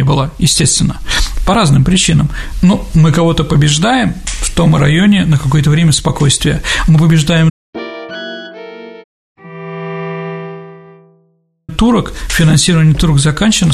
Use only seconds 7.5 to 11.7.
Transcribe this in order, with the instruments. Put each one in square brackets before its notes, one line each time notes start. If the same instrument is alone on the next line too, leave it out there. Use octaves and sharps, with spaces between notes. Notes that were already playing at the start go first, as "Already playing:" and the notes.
[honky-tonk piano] A#3 F4 G4 [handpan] E4 E5 [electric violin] A#4 D5
[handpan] F#3 E5 [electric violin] F#6 G#6
[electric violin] A4 A#4
[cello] E3 G4